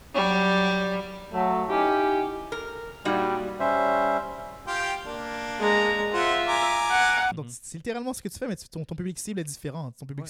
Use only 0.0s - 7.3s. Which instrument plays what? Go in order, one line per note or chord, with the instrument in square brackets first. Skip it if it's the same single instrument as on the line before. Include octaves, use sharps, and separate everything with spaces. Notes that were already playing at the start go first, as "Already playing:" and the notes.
[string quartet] F#3 G3
[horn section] F#3 A3
C#4 D#4 E4 G4
[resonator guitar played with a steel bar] A#4
[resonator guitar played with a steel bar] A#2 D#4 F#4 [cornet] G3
[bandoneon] G3 C#4 C5 E5
[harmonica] F4 G4 G5
A#3 D4
[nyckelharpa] G#3 A#5
[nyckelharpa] F4 E5 [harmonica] C5 F#5
[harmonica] G#5 A#5 D6
[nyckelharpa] F#5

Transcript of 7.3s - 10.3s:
Donc, Mhm. c'est littéralement ce que tu fais, mais tu- ton, ton public cible est différent. Ton public Ouais.